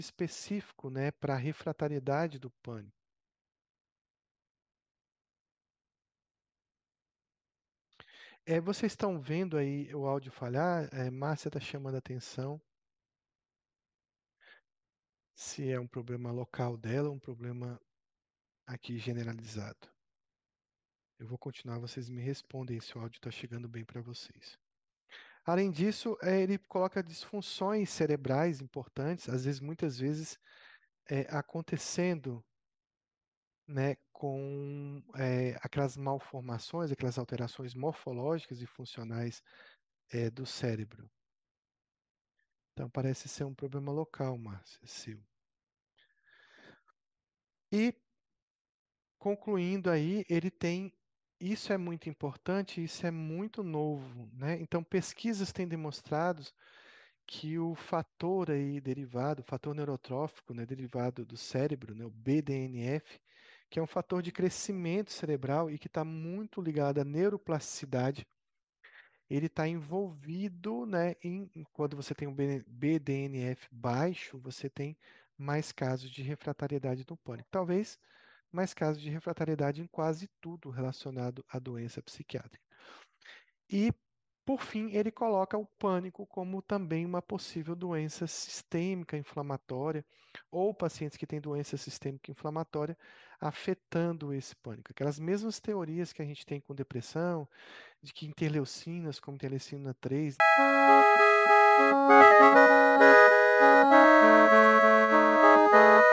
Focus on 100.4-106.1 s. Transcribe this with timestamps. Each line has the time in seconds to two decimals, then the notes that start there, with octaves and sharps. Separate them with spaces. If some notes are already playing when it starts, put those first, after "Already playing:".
Already playing: E5 G#5
100.58 C#4
100.88 G#4
101.19 G#4
101.49 G#4
101.78 C#4
102.09 G#4 F#5
102.20 E5
102.31 D#5
102.39 C#4 C#5 E5
102.55 B4 D#5
102.69 C#4
103.00 G#4 B4 D#5
103.31 G#4
103.61 C#4
103.91 D#4 C#5 E5
104.22 A3
104.51 A3
104.82 A3
105.12 D#4
105.43 G#4
105.72 A3 B4 D#5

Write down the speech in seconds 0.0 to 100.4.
específico, né, para a refratariedade do pânico. É, vocês estão vendo aí o áudio falhar? É, Márcia está chamando a atenção se é um problema local dela ou um problema aqui generalizado. Eu vou continuar, vocês me respondem se o áudio está chegando bem para vocês. Além disso, é, ele coloca disfunções cerebrais importantes, às vezes, muitas vezes, é, acontecendo né, com é, aquelas malformações, aquelas alterações morfológicas e funcionais é, do cérebro. Então parece ser um problema local, Márcia, seu. E concluindo aí, ele tem isso é muito importante, isso é muito novo, né? Então pesquisas têm demonstrado que o fator aí derivado, o fator neurotrófico, né, derivado do cérebro, né, o BDNF, que é um fator de crescimento cerebral e que está muito ligado à neuroplasticidade, ele está envolvido, né, em, quando você tem um BDNF baixo, você tem mais casos de refratariedade do pânico. Talvez mais casos de refratariedade em quase tudo relacionado à doença psiquiátrica. E por fim, ele coloca o pânico como também uma possível doença sistêmica inflamatória, ou pacientes que têm doença sistêmica inflamatória afetando esse pânico. Aquelas mesmas teorias que a gente tem com depressão, de que interleucinas, como interleucina 3,